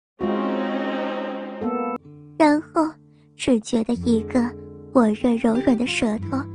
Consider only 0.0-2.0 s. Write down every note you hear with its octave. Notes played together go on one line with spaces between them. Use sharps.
G#3 C4 C#4 D#4 F4 F#4
A#3 B3 A4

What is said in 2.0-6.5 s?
然后只觉得一个火热柔软的舌头